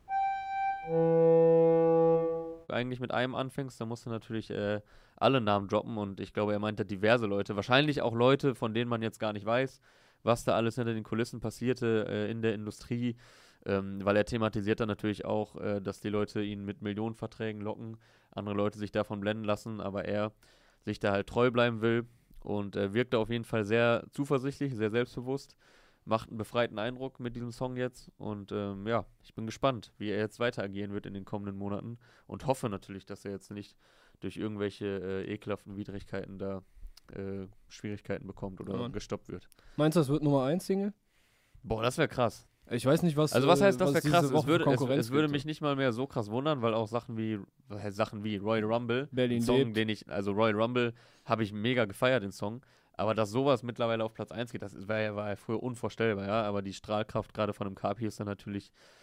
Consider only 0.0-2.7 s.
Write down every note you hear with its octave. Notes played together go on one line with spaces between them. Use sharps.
G5
E3